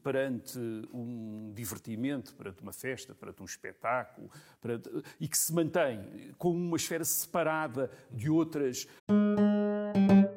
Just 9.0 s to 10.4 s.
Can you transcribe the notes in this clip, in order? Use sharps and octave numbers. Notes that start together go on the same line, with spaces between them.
G#3
G#3
G3
G3